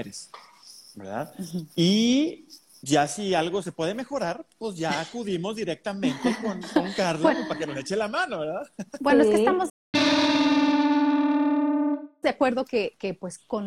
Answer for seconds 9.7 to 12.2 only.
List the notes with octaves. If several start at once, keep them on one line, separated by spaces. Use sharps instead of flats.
D4 D#4